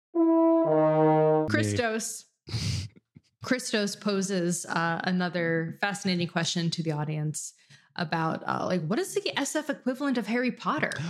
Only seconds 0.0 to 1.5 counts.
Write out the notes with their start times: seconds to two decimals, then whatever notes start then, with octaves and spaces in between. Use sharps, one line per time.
0.15 E4
0.65 D#3